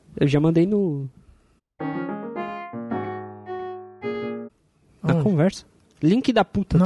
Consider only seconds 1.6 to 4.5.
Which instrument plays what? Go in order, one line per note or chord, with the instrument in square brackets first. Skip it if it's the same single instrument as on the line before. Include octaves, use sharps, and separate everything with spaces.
[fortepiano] D#3 [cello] C#4
[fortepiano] F3
G#3
A#3
[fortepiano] G#3 [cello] F4
[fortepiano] A#2
[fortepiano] G#2 [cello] F#4
[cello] F#4
[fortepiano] A#2 [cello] G#4
[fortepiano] A#2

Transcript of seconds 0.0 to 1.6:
Eu já mandei no.